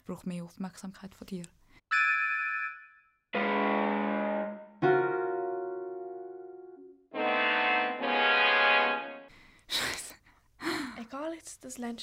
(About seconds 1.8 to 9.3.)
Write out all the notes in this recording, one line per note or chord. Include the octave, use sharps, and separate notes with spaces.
E6 F#6 G#6 A6 D7 D#7
G#3 B4
C#4 F4 F#4 A#4
D3 A3 B3 C4 D#4
D#2 F3 G#3 B3 C#4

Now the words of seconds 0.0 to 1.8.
brauche mehr Aufmerksamkeit von dir.